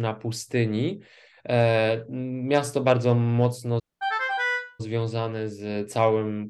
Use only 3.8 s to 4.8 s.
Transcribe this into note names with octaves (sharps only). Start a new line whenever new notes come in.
G5
A4
C5
G5
B4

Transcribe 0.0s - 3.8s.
na pustyni, miasto bardzo mocno